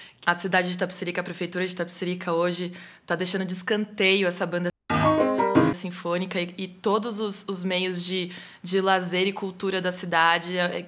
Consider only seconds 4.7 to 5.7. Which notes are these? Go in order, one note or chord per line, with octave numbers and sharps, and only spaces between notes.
G#1 D#2
D#4 C#6
G#3 C4
G3 A#4
G2 C3 D#3 E3 G#3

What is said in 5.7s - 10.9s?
sinfônica e, e todos os, os meios de, de lazer e cultura da cidade, é-